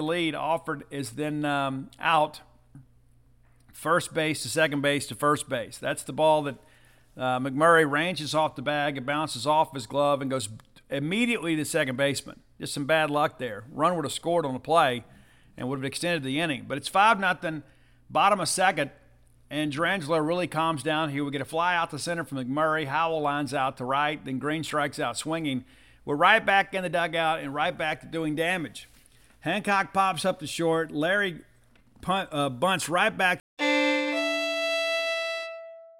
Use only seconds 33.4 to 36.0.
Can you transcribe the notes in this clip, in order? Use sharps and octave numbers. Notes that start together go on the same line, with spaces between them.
D4 C5
E5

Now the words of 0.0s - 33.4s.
lead Alford is then um, out first base to second base to first base. That's the ball that uh, McMurray ranges off the bag, it bounces off his glove, and goes immediately to second baseman. Just some bad luck there. Run would have scored on the play and would have extended the inning. But it's 5 nothing, bottom of second, and Jurrangelo really calms down here. We get a fly out to center from McMurray. Howell lines out to right, then Green strikes out swinging. We're right back in the dugout and right back to doing damage. Hancock pops up to short. Larry punt, uh, bunts right back